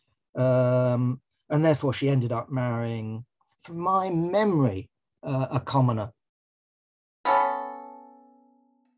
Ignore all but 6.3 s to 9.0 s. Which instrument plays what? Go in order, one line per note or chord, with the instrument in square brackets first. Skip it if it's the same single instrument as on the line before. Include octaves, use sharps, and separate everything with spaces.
[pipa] B3 C#4 A4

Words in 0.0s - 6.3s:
Um, and therefore, she ended up marrying, from my memory, uh, a commoner,